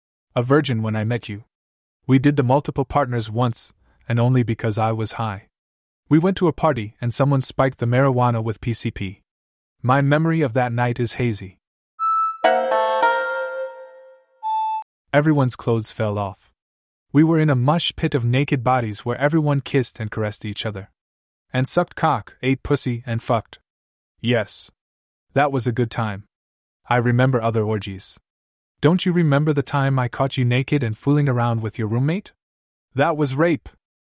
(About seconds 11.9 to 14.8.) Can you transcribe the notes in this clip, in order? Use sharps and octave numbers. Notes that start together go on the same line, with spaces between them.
E6
A#3 C5 E5 F#5
A3
A#4
A5